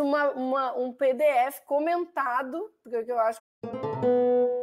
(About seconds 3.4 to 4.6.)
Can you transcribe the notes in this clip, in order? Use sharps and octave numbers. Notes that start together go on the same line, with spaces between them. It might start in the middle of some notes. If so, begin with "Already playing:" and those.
A#3
C4
D3
C3
B3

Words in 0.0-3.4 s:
uma, uma, um PDF comentado, porque eu acho